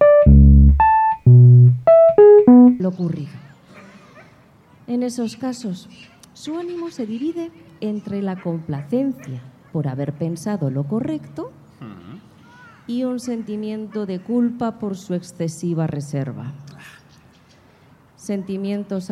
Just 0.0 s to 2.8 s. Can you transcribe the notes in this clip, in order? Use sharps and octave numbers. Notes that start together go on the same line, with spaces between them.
D5
C#2
A5
B2
E5
G#4
B3